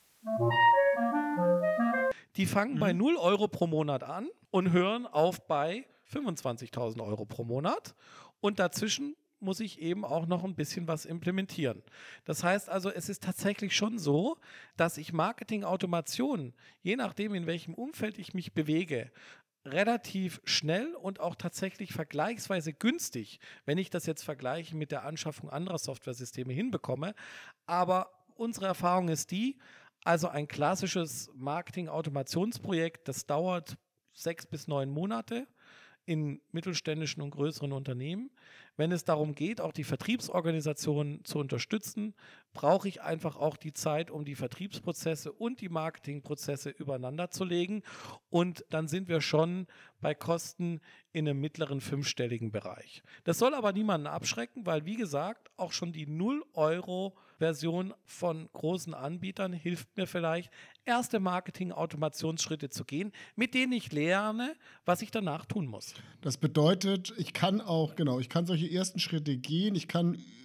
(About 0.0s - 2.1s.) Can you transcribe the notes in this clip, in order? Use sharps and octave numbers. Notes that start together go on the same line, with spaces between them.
A3
A#2
A#5
C#5
A#3
D4
F3
D#5
A#3
C5